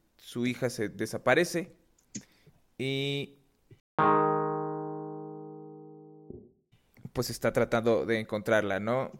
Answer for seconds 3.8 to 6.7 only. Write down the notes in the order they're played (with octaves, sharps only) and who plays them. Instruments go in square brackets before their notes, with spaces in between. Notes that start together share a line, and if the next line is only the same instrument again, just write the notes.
[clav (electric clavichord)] D#3 G#3